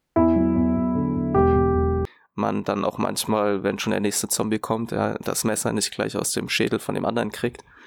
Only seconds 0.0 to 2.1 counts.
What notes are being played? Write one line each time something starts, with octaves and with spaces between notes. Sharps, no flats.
E2 E4
F#3
E2
E2
D3
E2
E1 G4
E1
E1